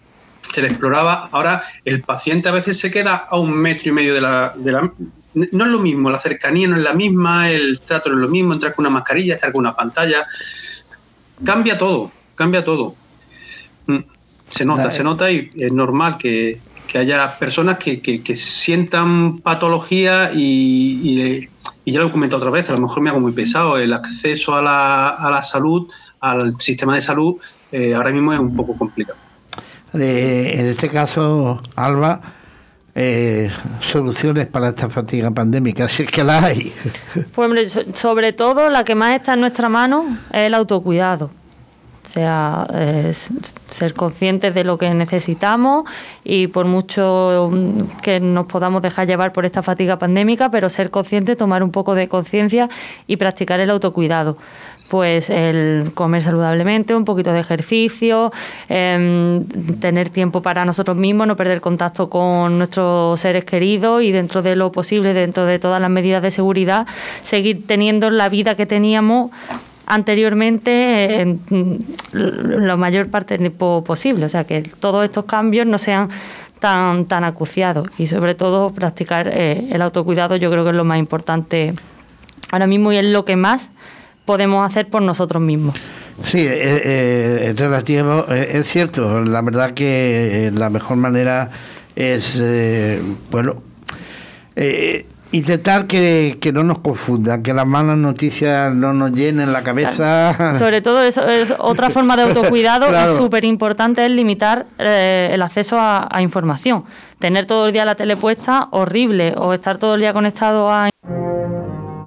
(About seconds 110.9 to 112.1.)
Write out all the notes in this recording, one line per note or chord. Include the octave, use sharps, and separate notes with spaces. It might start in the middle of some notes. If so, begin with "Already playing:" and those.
D2 C3 F3
A#1 G#2
G#1 G2 D#3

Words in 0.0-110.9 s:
se le exploraba. Ahora el paciente a veces se queda a un metro y medio de la, no es lo mismo, la cercanía no es la misma, el trato no es lo mismo, entrar con una mascarilla, estar con una pantalla. Cambia todo, cambia todo. Mm, se nota, se nota y es normal que, haya personas que, sientan patología y, ya lo he comentado otra vez, a lo mejor me hago muy pesado, el acceso a la, salud, al sistema de salud, eh, ahora mismo es un poco complicado. Eh, en este caso, Alba, eh, soluciones para esta fatiga pandémica, si es que la hay. Pues sobre todo la que más está en nuestra mano es el autocuidado. Sea, ser conscientes de lo que necesitamos y por mucho que nos podamos dejar llevar por esta fatiga pandémica, pero ser conscientes, tomar un poco de conciencia y practicar el autocuidado. Pues el comer saludablemente, un poquito de ejercicio, em, tener tiempo para nosotros mismos, no perder contacto con nuestros seres queridos y dentro de lo posible, dentro de todas las medidas de seguridad, seguir teniendo la vida que teníamos anteriormente en la mayor parte del tiempo posible. O sea, que todos estos cambios no sean tan, tan acuciados y sobre todo practicar eh, el autocuidado yo creo que es lo más importante ahora mismo y es lo que más podemos hacer por nosotros mismos. Sí, eh, eh, es relativo, eh, es cierto, la verdad que la mejor manera es, bueno, intentar que, no nos confundan, que las malas noticias no nos llenen la cabeza. Sobre todo eso es otra forma de autocuidado súper importante es limitar el acceso a, a, información. Tener todo el día la tele puesta, horrible, o estar todo el día conectado a